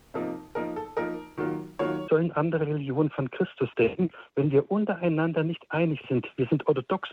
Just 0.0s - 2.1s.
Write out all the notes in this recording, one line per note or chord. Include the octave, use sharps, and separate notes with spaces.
C3 F3 A#3 D#4
F3 A#3 D#4 A#4
A4
F3 A#3 D#4 A#4
D#3 F#3 A#3 F4
D#3 F#3 A#3 F4 C#5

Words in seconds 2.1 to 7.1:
sollen andere Religionen von Christus denken, wenn wir untereinander nicht einig sind? Wir sind orthodox,